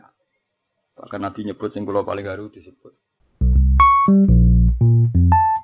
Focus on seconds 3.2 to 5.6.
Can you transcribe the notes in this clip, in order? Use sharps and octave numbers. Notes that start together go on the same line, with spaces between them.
B1
C2
C#6
G3
A#1
A#2
F2
A5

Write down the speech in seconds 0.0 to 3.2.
ya. Bahkan Nabi nyebut sing kula paling haru disebut